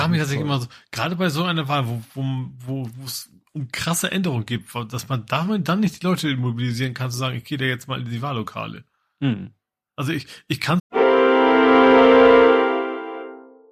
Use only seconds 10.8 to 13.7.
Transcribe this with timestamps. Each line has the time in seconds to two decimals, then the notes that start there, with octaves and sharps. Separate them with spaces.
10.94 C4 E4 G4 A4 A#4 F5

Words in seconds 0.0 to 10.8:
Ich frage mich tatsächlich immer so, gerade bei so einer Wahl, wo, wo, wo, es um krasse Änderungen gibt, dass man damit dann nicht die Leute mobilisieren kann, zu sagen, ich gehe da jetzt mal in die Wahllokale. Mhm. Also ich, ich kann